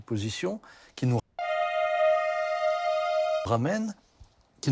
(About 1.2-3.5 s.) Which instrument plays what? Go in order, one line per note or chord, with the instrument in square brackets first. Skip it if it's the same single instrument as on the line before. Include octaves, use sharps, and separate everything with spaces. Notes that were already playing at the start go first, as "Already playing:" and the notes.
[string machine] D#5 [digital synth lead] F5